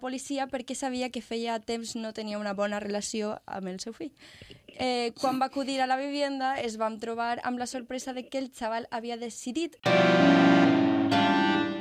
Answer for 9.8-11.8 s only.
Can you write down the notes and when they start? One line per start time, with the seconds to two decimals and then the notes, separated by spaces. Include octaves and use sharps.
9.86 B2 D#3 F3 G3 E4 F#4 D5
10.20 G#2 C#4 E4 D#5
11.12 E2 G#2 G3 D4 F4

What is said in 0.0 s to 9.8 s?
policia perquè sabia que feia temps no tenia una bona relació amb el seu fill. Eh, quan va acudir a la vivienda es vam trobar amb la sorpresa de que el xaval havia decidit